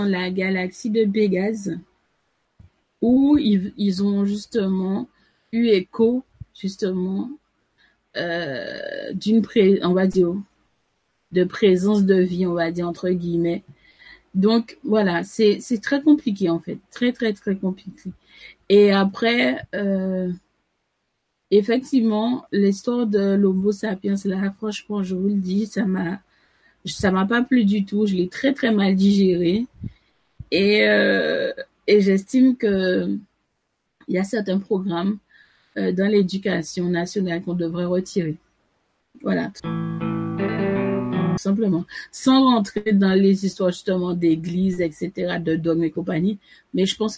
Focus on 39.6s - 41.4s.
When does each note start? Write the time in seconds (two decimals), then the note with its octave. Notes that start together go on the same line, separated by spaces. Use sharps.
39.64 A2 E3
40.01 A2 E3
40.38 A2 E3 G3
40.48 A3
40.58 G3
40.76 B2
41.13 A2 E3 F#3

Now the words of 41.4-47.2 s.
simplement. Sans rentrer dans les histoires justement d'église, etc., de dogmes et compagnie. Mais je pense